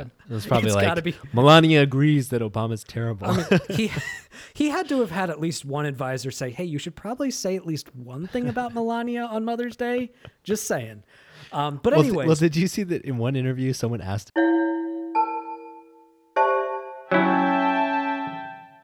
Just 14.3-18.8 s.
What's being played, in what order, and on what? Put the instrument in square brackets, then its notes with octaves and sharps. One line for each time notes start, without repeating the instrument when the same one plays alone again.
[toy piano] E4 C#5 F5
A#4 A5
G4 C5 D5 E5 A5
[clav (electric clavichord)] F#3 E4 [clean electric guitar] C#4 [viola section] E5 G5 A5